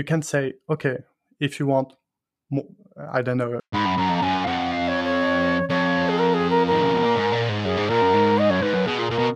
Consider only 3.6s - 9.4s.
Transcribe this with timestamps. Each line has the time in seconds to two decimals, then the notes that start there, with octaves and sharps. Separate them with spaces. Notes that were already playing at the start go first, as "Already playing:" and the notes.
3.74 G#2 B5
3.86 F#2
3.98 F#2 A#5
4.10 F2
4.17 A#5
4.22 F#2 G#5
4.44 F5
4.47 F2 F#5
4.72 F5
4.88 C#5
5.04 C#5
5.69 F2 C#5
6.09 G#4
6.19 A#4
6.34 G#4
6.50 A#4
6.67 D#3 A#4
6.81 C#3
6.94 B2
7.05 A#2
7.16 G#2
7.32 A#2
7.49 G#2
7.65 F#2 G#4
7.77 G#2
7.89 A#2 A#4
8.02 F#2
8.13 G#2
8.38 D#5
8.50 F#2 C#5
8.62 G#2 B4
8.74 F#2
8.86 B2 G#4
8.99 A#2
9.11 A#2 A#4
9.18 B2